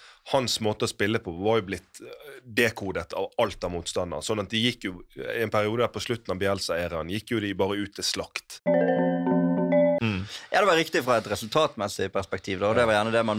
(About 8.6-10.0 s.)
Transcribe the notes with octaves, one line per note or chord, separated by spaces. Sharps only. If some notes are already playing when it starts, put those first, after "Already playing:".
F3 C4 D5
C5
A#4
C5
F3 C4
F3 C4
F3 C4
D5